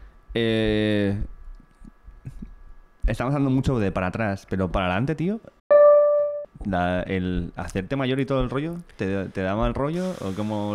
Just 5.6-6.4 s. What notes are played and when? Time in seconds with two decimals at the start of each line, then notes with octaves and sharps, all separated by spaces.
5.71 D5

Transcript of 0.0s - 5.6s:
Eh, estamos hablando mucho de para atrás, pero para adelante, tío,